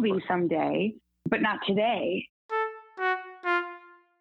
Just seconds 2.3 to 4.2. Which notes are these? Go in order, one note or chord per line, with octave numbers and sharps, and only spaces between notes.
A4
F#4
F4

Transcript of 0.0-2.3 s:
be someday, but not today.